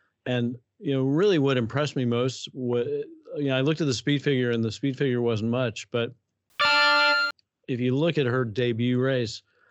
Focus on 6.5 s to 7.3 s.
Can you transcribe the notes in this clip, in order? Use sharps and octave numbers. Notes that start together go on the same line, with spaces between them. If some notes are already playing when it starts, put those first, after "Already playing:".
D5 A5 F6